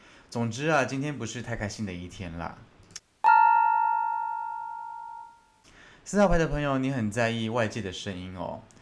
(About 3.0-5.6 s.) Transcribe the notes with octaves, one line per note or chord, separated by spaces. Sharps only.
A5 A#5 F6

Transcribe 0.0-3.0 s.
总之啊，今天不是太开心的一天啦。